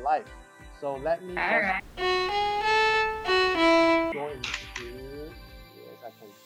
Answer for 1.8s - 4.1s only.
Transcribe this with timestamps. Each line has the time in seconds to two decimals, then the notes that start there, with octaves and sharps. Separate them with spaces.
1.99 F#4
2.31 G#4
2.63 A4
3.26 F#4
3.57 E4